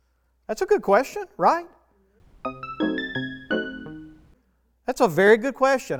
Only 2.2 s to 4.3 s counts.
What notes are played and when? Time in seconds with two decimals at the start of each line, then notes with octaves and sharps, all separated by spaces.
2.45 C3 D#6
2.63 E6
2.80 F#3 A3 C4 D#4 G#6
2.98 A6
3.15 C3 G#6
3.51 F#3 A3 C4 D#4 F#6
3.86 D#3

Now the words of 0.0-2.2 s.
That's a good question, right?